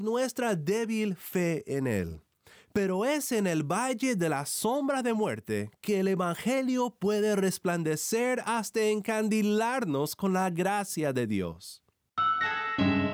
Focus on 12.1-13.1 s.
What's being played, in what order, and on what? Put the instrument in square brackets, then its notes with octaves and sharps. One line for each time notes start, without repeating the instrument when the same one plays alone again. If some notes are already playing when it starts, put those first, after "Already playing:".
[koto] F#5 [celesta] E6
[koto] G#4 A4 F#5 [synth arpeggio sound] A#6
[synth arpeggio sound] G2 C#3 [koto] G#3 E5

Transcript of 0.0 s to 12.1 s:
nuestra débil fe en Él. pero es en el valle de la sombra de muerte que el Evangelio puede resplandecer hasta encandilarnos con la gracia de Dios.